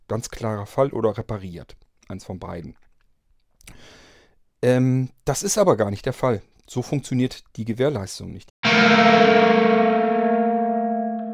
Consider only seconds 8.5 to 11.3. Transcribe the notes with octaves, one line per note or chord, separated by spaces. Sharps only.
A3 A#3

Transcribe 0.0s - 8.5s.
Ganz klarer Fall oder repariert. Eins von beiden. Ähm, das ist aber gar nicht der Fall. So funktioniert die Gewährleistung nicht.